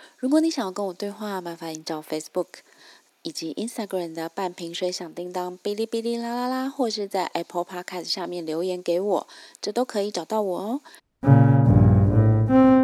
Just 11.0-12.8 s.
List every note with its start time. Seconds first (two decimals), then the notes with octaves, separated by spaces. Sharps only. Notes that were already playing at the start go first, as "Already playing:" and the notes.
11.24 A#2 C#3
11.65 A#1 G2
12.13 A2
12.51 C4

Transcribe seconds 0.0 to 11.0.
如果你想要跟我对话，麻烦你找 Facebook。以及 Instagram 的半瓶水响叮当，哔哩哔哩啦啦啦，或是在 Apple Podcast 下面留言给我，这都可以找到我哦。